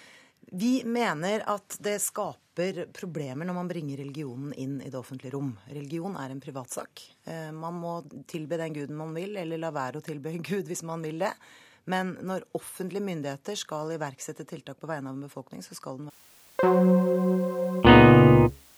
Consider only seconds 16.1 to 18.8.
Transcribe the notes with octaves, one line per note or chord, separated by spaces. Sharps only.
F#3 C5
C#2 A#2 C#3 B3 D#4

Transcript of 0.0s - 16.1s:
Vi mener at det skaper problemer når man bringer religionen inn i det offentlige rom. Religion er en privatsak. Eh, man må tilbe den guden man vil, eller la være å tilbe en gud hvis man vil det. Men når offentlige myndigheter skal iverksette tiltak på vegne av en befolkning, så skal den